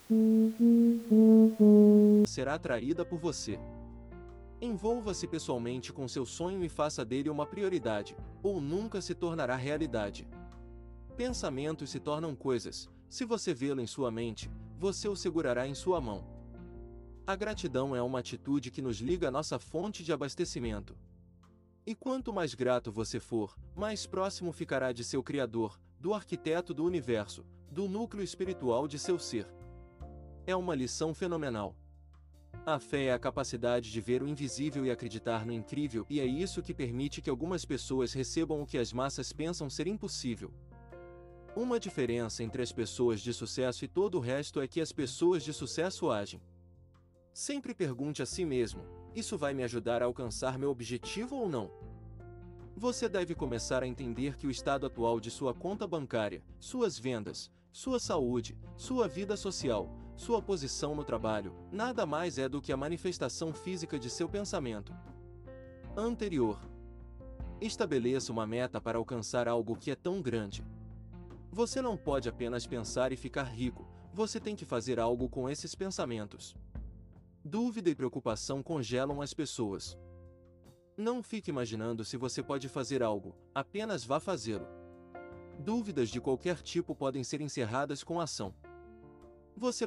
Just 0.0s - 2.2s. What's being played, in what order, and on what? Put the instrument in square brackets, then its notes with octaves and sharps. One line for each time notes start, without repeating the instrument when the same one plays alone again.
[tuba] A3
A#3
A3
G#3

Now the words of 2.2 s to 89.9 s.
será atraída por você. Envolva-se pessoalmente com seu sonho e faça dele uma prioridade, ou nunca se tornará realidade. Pensamentos se tornam coisas, se você vê-lo em sua mente, você o segurará em sua mão. A gratidão é uma atitude que nos liga à nossa fonte de abastecimento. E quanto mais grato você for, mais próximo ficará de seu Criador, do arquiteto do universo, do núcleo espiritual de seu ser. É uma lição fenomenal. A fé é a capacidade de ver o invisível e acreditar no incrível, e é isso que permite que algumas pessoas recebam o que as massas pensam ser impossível. Uma diferença entre as pessoas de sucesso e todo o resto é que as pessoas de sucesso agem. Sempre pergunte a si mesmo: isso vai me ajudar a alcançar meu objetivo ou não? Você deve começar a entender que o estado atual de sua conta bancária, suas vendas, sua saúde, sua vida social, sua posição no trabalho, nada mais é do que a manifestação física de seu pensamento anterior. Estabeleça uma meta para alcançar algo que é tão grande. Você não pode apenas pensar e ficar rico, você tem que fazer algo com esses pensamentos. Dúvida e preocupação congelam as pessoas. Não fique imaginando se você pode fazer algo, apenas vá fazê-lo. Dúvidas de qualquer tipo podem ser encerradas com ação. Você